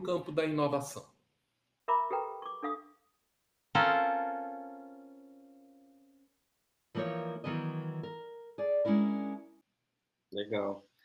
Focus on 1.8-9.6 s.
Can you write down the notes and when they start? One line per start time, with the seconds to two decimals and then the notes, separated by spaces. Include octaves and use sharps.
1.88 A#4 E5 A#5 B5 D6
2.11 G4 A4 B4 G5 A#5
2.42 C#6 D6
2.63 D4 A4 F5 D#6
3.75 C4 C#4 F4 A4 A#4
6.95 E3 F3 A#3 D#4 A#4 C#5
7.44 D#3 E3 F#3 B3 D#5
8.03 A#4
8.58 G#4 D5
8.85 G#3 C#4 D4 E4 A#4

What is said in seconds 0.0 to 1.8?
campo da inovação.